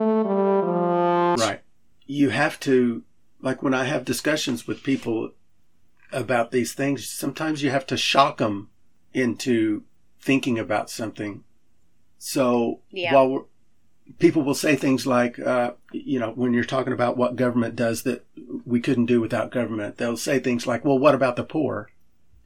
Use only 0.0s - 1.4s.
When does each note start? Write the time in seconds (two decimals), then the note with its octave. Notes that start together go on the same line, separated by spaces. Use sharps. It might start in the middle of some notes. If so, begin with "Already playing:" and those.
Already playing: A3
0.25 G3
0.63 F3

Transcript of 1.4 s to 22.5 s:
Right. You have to, like when I have discussions with people about these things, sometimes you have to shock them into thinking about something. So Yeah. while we're, people will say things like, uh, you know, when you're talking about what government does that we couldn't do without government, they'll say things like, well, what about the poor?